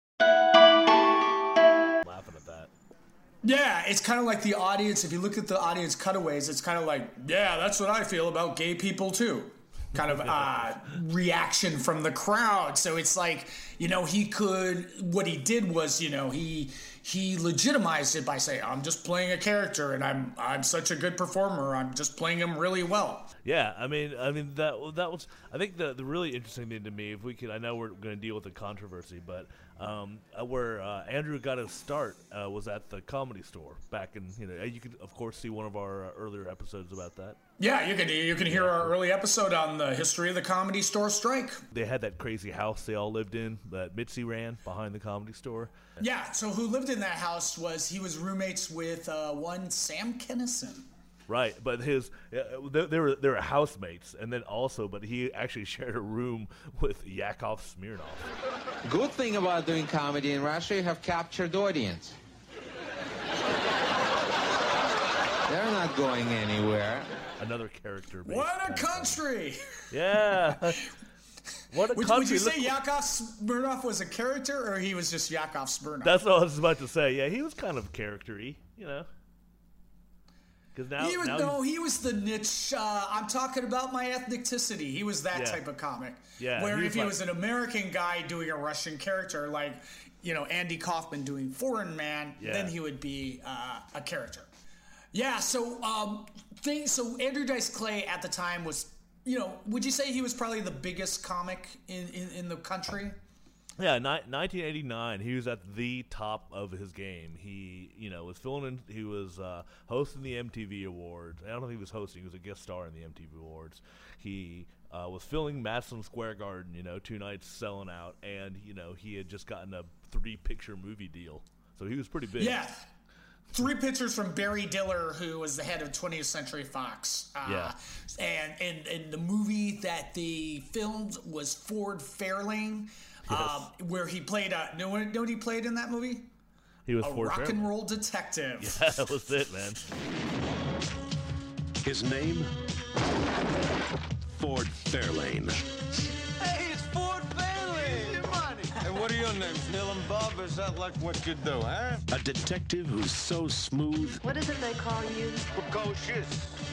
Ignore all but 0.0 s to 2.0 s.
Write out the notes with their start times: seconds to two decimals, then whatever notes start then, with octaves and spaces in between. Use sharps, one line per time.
0.20 E4 F#5
0.54 E4 B5 D6
0.87 G4 A5 C#6
1.21 G4
1.56 E4